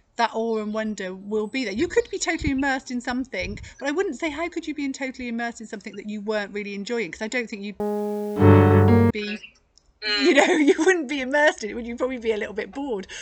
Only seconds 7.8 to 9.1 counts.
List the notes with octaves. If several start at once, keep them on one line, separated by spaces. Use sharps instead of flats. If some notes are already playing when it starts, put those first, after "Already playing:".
Already playing: G#3
G2 D3 F#3
A#3